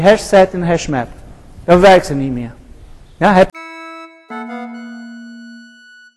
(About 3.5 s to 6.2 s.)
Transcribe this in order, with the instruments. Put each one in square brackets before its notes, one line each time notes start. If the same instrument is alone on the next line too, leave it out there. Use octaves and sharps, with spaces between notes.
[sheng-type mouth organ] E4 E6 [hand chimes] C#7
[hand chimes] A#3 [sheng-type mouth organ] A4 F#5
[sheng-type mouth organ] B3 F5 F#5
F#6